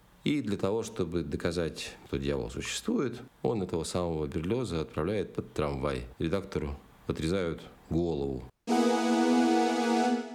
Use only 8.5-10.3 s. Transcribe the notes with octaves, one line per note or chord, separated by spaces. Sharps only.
A#3 B3 E4 G#4 F#5